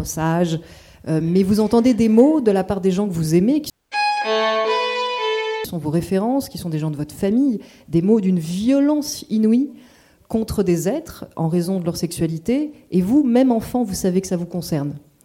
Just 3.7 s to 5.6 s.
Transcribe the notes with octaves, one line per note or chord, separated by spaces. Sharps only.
G#5
A3
B4
A4